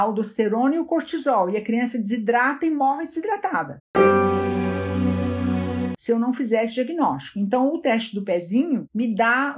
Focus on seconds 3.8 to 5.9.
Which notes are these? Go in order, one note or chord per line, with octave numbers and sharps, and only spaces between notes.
F#2 G3 B3 C#4 G4 C5